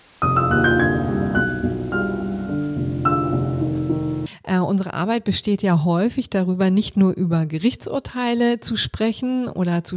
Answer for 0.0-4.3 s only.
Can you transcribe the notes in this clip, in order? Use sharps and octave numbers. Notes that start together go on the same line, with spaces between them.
F1 D#6
E6
D#2 F#6
G6
D3 G#6
G3
B1 F#6
B1
G3 F6
G3
D3
F1
D3 E6
F1
D#3
D#3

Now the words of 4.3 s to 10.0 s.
äh, unsere Arbeit besteht ja häufig darüber, nicht nur über Gerichtsurteile zu sprechen oder zu